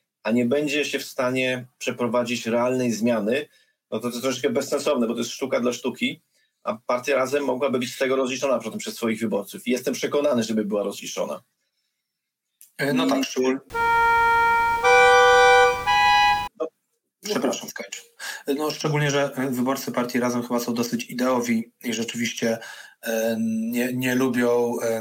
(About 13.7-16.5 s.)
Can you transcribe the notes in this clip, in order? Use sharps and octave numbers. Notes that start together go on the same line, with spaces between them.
A#4
B4 G5 D6
G#5 B5